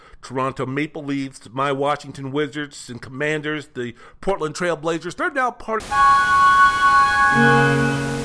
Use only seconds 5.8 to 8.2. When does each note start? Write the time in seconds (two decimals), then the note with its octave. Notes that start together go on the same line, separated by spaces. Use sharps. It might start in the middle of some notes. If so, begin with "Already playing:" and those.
5.91 G#5 C#6 F#6
7.32 C#3 A#3